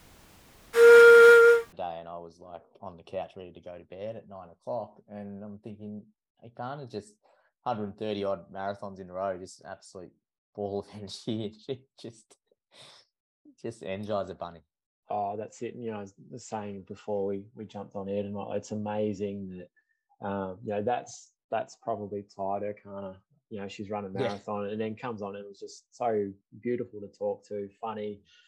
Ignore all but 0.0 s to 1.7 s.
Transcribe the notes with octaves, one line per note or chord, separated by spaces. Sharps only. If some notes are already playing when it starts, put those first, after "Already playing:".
A#4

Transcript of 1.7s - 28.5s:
day and I was like on the couch ready to go to bed at nine o'clock. And I'm thinking, Erchana just 130 odd marathons in a row, just absolute ball of energy. She just just energizer bunny. Oh, that's it. And, you know, I was saying before we we jumped on air tonight, it's amazing that um, you know that's that's probably tied her kind of you know she's run a marathon yeah. and then comes on and it was just so beautiful to talk to, funny,